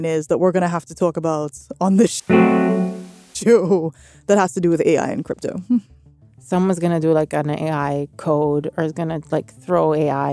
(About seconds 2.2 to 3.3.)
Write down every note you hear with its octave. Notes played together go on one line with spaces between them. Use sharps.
F#3 A3 C4 F#4